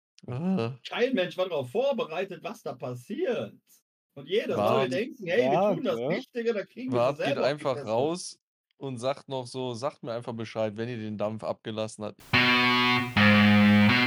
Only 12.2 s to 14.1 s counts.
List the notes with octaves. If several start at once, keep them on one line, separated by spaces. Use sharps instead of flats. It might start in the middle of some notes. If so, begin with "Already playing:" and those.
B2
G#2
B2